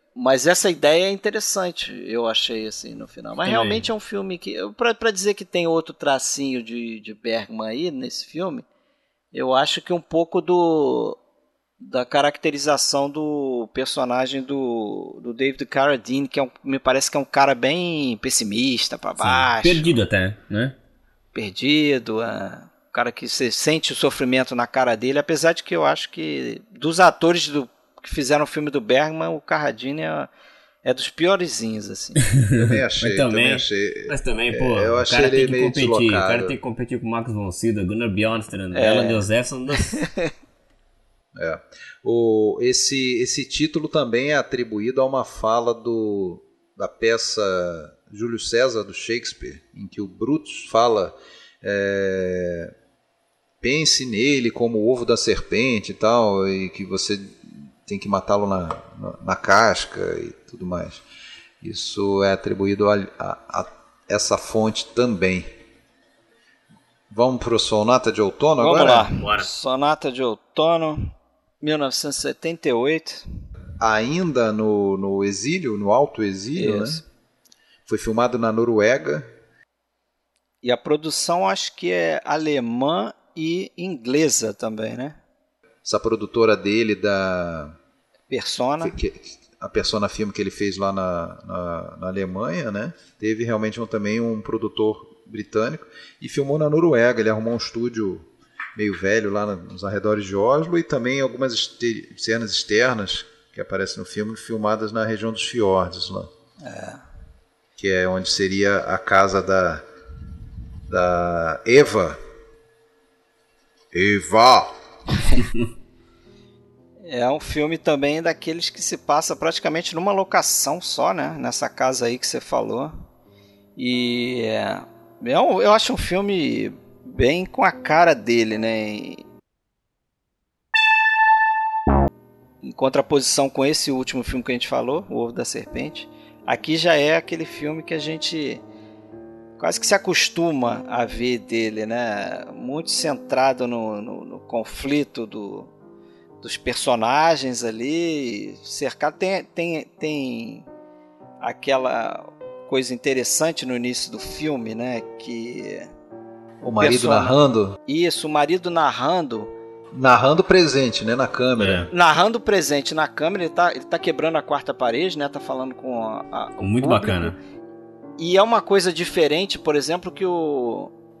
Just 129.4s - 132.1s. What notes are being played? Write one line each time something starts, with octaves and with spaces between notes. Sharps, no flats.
A5
C#2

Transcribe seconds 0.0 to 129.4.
mas essa ideia é interessante, eu achei assim no final. Mas realmente é um filme que. para dizer que tem outro tracinho de, de Bergman aí nesse filme, eu acho que um pouco do. Da caracterização do personagem do, do David Carradine, que é um, me parece que é um cara bem pessimista para baixo. Sim, perdido até, né? Perdido, é, um cara que você sente o sofrimento na cara dele, apesar de que eu acho que dos atores do que fizeram o filme do Bergman, o Carradine é, é dos piorzinhos, assim. também achei, mas também, também achei. Mas também, pô, é, eu achei o cara tem que competir. Deslocado. O cara tem que competir com o Max von Sydow, Gunnar Bjornstrand, é. Ellen Josephson. é. O, esse, esse título também é atribuído a uma fala do, da peça Júlio César do Shakespeare, em que o Brutus fala é, pense nele como o ovo da serpente e tal, e que você tem que matá-lo na, na, na, casca e tudo mais. Isso é atribuído a, a, a essa fonte também. Vamos para o Sonata de Outono Vamos agora? Vamos lá. Bora. Sonata de Outono, 1978. Ainda no, no exílio, no alto exílio, né? Isso. né? Foi filmado na Noruega. E a produção acho que é alemã e inglesa também, né? Essa produtora dele da Persona. Que, a Persona filme que ele fez lá na, na, na Alemanha, né? Teve realmente um, também um produtor britânico e filmou na Noruega. Ele arrumou um estúdio meio velho lá nos arredores de Oslo e também algumas cenas externas que aparecem no filme filmadas na região dos fiordes lá. É. Que é onde seria a casa da da Eva. Eva. É um filme também daqueles que se passa praticamente numa locação só, né? Nessa casa aí que você falou. E é, eu acho um filme bem com a cara dele, né?